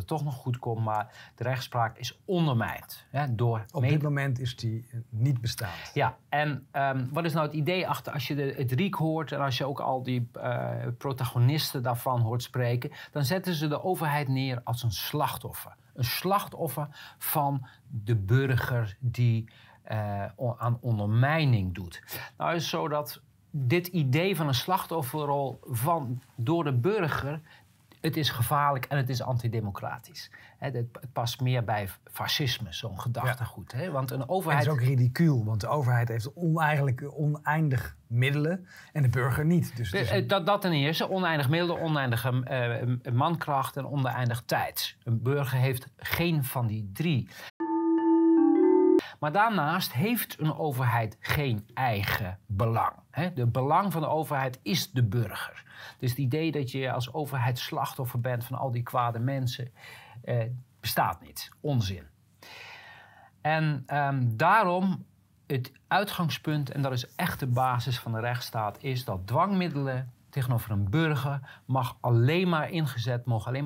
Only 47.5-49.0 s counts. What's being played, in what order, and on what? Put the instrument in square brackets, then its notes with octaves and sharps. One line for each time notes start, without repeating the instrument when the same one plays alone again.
[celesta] E4
E4
D4
F#4
E4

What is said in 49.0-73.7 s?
Maar daarnaast heeft een overheid geen eigen belang. Hè? De belang van de overheid is de burger. Dus het idee dat je als overheid slachtoffer bent van al die kwade mensen, eh, bestaat niet. Onzin. En um, daarom het uitgangspunt, en dat is echt de basis van de rechtsstaat, is dat dwangmiddelen tegenover een burger mag alleen maar ingezet, mogen alleen